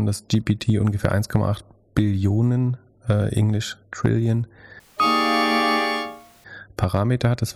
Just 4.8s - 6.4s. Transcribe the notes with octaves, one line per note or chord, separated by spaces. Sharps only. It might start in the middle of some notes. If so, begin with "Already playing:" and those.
A#3 D#4 G4 G#4 D5 F5 C#6 D#6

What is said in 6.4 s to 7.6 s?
Parameter hat. Das